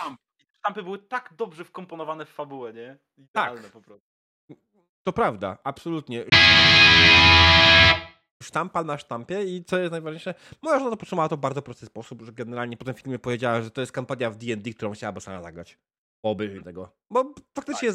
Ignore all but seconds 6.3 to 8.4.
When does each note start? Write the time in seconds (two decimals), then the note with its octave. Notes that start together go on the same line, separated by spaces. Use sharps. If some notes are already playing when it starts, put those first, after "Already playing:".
6.33 E4 G#4